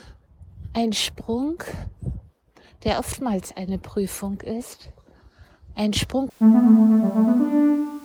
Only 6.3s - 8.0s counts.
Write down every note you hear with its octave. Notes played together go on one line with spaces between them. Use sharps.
A3
B3
A3
A3
A3
G3
A3
B3
D4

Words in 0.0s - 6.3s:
Ein Sprung, der oftmals eine Prüfung ist. Ein Sprung